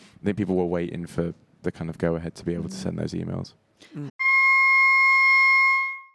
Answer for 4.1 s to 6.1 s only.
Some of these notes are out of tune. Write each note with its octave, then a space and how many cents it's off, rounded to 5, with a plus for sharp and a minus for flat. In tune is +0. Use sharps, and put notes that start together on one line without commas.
C6 +45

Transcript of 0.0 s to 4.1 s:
I think people were waiting for the kind of go ahead to be able mm. to send those emails. Mm.